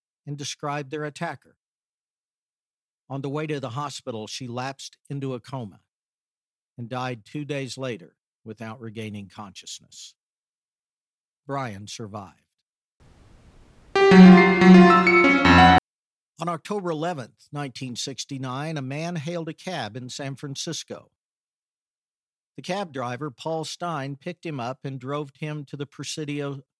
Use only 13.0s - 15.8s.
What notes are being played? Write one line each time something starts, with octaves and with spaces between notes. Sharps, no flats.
G4
F#3
F4
C7
F#3
F4
E6
C#7
C#4
F2
F#5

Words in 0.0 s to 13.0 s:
and described their attacker. On the way to the hospital, she lapsed into a coma and died two days later without regaining consciousness. Brian survived.